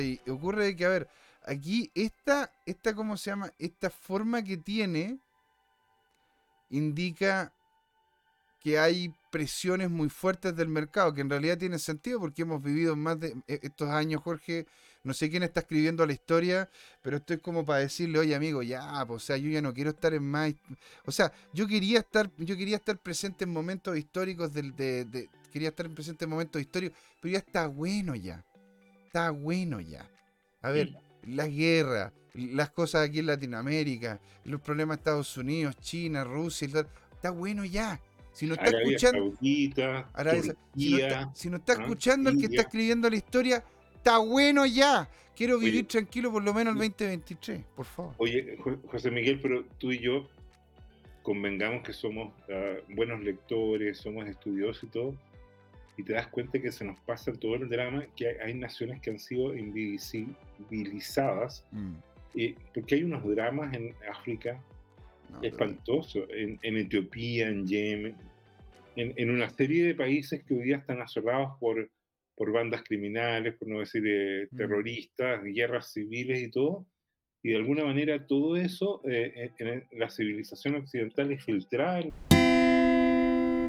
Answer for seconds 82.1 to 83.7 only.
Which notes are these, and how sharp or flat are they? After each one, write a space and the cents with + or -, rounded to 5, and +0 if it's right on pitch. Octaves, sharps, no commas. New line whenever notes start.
C4 -30 E4 +40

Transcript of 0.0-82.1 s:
Y ocurre que, a ver, aquí esta, esta ¿cómo se llama? Esta forma que tiene indica que hay presiones muy fuertes del mercado, que en realidad tiene sentido porque hemos vivido más de e- estos años, Jorge, no sé quién está escribiendo la historia, pero esto es como para decirle, oye amigo, ya, pues, o sea, yo ya no quiero estar en más, o sea, yo quería estar, yo quería estar presente en momentos históricos del, de, de- quería estar presente en momentos históricos, pero ya está bueno ya, está bueno ya. A ver, la guerra, las cosas aquí en Latinoamérica, los problemas de Estados Unidos, China, Rusia, está bueno ya. Si no está Arabia escuchando, Saudita, Arabia Sa- si no Turquía. está, si no está escuchando el que está escribiendo la historia, está bueno ya. Quiero vivir Oye. tranquilo por lo menos el 2023, por favor. Oye, Jo- José Miguel, pero tú y yo convengamos que somos ah, buenos lectores, somos estudiosos y todo, y te das cuenta que se nos pasa todo el drama, que hay, hay naciones que han sido invisibilizadas, Mm, eh, porque hay unos dramas en África no, pero- espantosos, en, en Etiopía, en Yemen, en, en una serie de países que hoy día están asolados por, por bandas criminales, por no decir eh, Mm. terroristas, guerras civiles y todo. Y de alguna manera todo eso, eh, en, en la civilización occidental es filtrada en